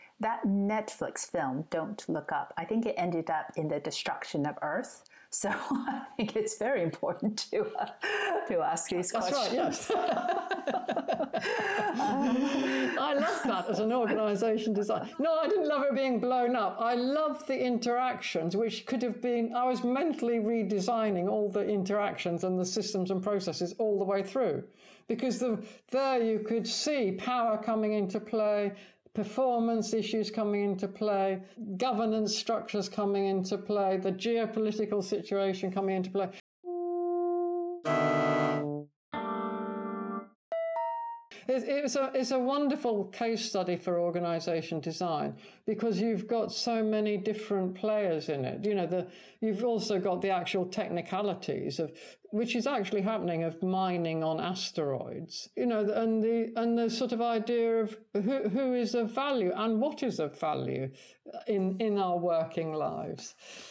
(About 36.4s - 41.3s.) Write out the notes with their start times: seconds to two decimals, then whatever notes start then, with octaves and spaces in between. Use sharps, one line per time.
36.66 F4
37.86 B2 D3 D#3 E5
39.14 G3 A3 A#3 D4
40.52 E5
40.76 A#5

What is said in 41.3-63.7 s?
It, it's, a, it's a wonderful case study for organization design because you've got so many different players in it. You know, the, you've also got the actual technicalities of which is actually happening of mining on asteroids you know and the and the sort of idea of who, who is of value and what is of value in in our working lives